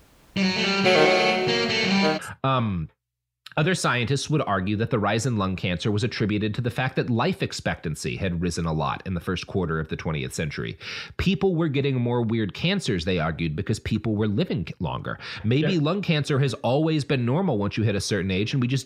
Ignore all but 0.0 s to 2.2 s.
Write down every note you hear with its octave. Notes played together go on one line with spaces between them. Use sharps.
G3
F#3
A3
G3
F#3 A3
D#3
F#3
A#3
A3
F#3
G3
D#3